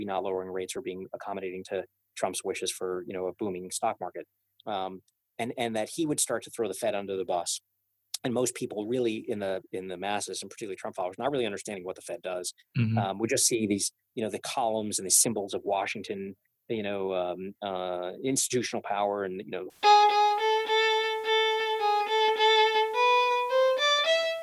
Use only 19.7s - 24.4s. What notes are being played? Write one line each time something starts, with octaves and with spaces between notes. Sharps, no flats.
G#4
G#4
A4
A4
A4
G#4
A4
A4
B4
C5
D5
E5